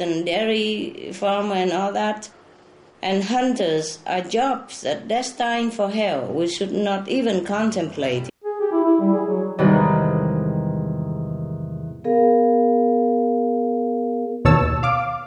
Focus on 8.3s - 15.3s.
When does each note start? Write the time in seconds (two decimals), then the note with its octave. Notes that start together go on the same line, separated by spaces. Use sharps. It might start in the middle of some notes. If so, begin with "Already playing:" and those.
8.44 G#4
8.60 G4
8.72 E4
8.83 E4
9.00 G3
9.13 G#4
9.27 F#3
9.58 E2 G#2 C3 D#3 G3 B4
12.04 B3 G#4 A#4 F5
14.45 D#2 B2 C#5 A5 E6
14.83 F5 D6